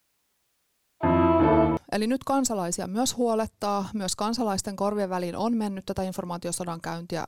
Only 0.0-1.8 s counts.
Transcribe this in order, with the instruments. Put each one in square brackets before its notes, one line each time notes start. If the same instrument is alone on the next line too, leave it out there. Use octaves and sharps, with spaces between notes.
[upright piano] F2 [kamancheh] E4
[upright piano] D#2 E3 A4